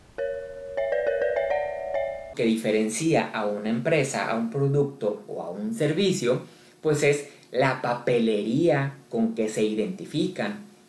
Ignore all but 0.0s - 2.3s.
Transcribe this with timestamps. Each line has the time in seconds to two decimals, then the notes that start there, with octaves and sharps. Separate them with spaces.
0.18 A#4 C#5
0.77 C#5 E5
0.92 B4 D5
1.07 A#4 C#5
1.22 B4 D5
1.36 C#5 E5
1.50 D5 F#5
1.94 C#5 E5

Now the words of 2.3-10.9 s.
que diferencia a una empresa, a un producto o a un servicio, pues es la papelería con que se identifican,